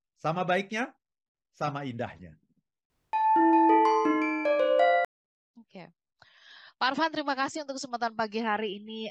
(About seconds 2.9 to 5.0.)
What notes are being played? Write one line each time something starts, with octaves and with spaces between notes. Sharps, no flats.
A5
E4
A5
A4
C6
D#4
D7
D5
C5
F5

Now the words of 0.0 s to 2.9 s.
sama baiknya, sama indahnya.